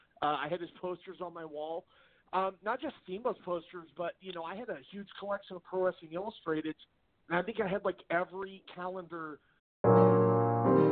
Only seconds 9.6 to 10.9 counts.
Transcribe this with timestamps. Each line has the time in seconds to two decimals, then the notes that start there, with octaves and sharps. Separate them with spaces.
9.84 A#2 F#3 A#3 D4
10.65 D#3 G3 C4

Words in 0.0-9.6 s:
Uh, I had his posters on my wall. Um, not just Steamboat's posters, but you know, I had a huge collection of Pro Wrestling Illustrated, and I think I had like every calendar